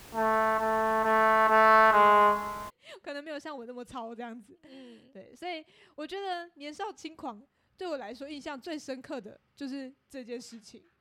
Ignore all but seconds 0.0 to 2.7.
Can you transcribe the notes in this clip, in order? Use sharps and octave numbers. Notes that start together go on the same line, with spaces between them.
A3
A3
A3
A3
G#3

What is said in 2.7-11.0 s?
可能没有像我那么糙这样子。嗯，对，所以我觉得年少轻狂。对我来说，印象最深刻的就是这件事情，